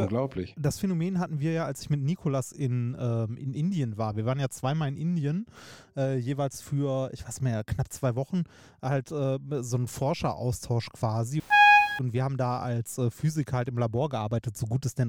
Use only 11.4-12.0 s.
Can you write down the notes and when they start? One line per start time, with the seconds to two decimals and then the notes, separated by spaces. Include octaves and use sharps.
11.52 G#5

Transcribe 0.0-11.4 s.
unglaublich. Das Phänomen hatten wir ja, als ich mit Nikolas in, ähm, in Indien war. Wir waren ja zweimal in Indien, äh, jeweils für, ich weiß nicht mehr, knapp zwei Wochen, halt äh, so ein Forscheraustausch quasi.